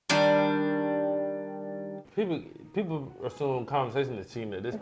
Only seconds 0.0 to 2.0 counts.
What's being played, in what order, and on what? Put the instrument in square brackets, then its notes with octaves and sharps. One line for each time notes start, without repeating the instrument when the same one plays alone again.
[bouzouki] D#3 G3 D4